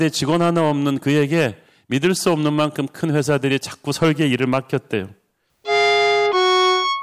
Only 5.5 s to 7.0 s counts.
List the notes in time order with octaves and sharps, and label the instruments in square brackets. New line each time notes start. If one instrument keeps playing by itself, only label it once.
[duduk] G#4 [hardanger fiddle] F5
[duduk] F#4 [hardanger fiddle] C#6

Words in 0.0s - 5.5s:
대 직원 하나 없는 그에게 믿을 수 없는 만큼 큰 회사들이 자꾸 설계 일을 맡겼대요.